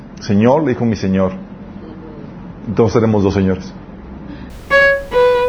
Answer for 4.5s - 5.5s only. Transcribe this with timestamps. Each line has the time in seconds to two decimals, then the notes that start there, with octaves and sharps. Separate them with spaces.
4.71 C#5
5.13 B4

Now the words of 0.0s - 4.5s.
Señor, le dijo mi Señor. Entonces tenemos dos señores.